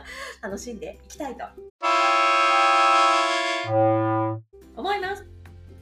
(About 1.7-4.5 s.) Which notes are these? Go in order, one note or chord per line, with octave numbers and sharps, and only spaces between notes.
E4 F4 C#5 G5 D#6 E6
A2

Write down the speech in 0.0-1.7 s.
楽しんでいきたいと